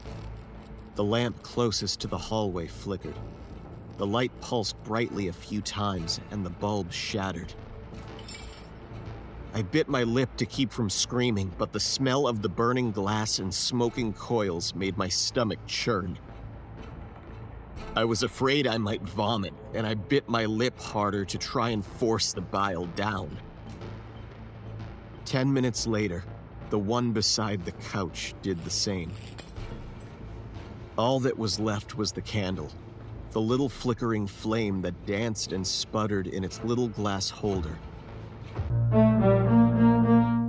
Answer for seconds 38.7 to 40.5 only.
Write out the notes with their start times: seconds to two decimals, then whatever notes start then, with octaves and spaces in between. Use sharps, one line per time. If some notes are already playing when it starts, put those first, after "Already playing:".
Already playing: A#1 A#2
38.91 A3
39.20 A#1 A#2 G3
39.48 A#3
39.75 A#3
40.04 A#3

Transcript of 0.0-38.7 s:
The lamp closest to the hallway flickered. The light pulsed brightly a few times, and the bulb shattered. I bit my lip to keep from screaming, but the smell of the burning glass and smoking coils made my stomach churn. I was afraid I might vomit, and I bit my lip harder to try and force the bile down. Ten minutes later, the one beside the couch did the same. All that was left was the candle, the little flickering flame that danced and sputtered in its little glass holder.